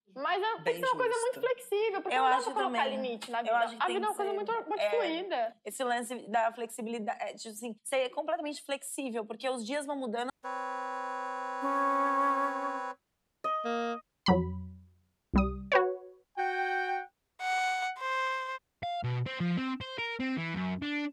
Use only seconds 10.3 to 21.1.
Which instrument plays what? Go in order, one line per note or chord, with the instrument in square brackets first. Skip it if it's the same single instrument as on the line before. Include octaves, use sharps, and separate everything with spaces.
[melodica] C4 B4 C#5
[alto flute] C#4
[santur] D#5
[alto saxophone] A#3
[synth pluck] F2 F#3 B5
C2 G3 D#6
F#4 B4 C#5
[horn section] F#4 F#5 G5
[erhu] F#5
C5
[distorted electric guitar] F5
B2
C4
F3
C4
C5
A#4
C4
E3
F#2
D4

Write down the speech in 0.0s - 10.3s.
Mas é, tem que ser uma coisa muito flexível, porque Eu não dá acho pra colocar também. limite na Eu vida. acho que a vida é uma coisa muito, muito é. fluida. Esse lance da flexibilidade, é, tipo assim, ser completamente flexível, porque os dias vão mudando,